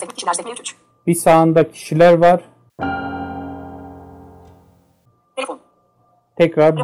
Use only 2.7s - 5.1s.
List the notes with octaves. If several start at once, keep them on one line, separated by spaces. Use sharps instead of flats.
F1 C#2 G5 F6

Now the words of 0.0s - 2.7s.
sekme. Kişiler sekme 3. Bir sağında kişiler var.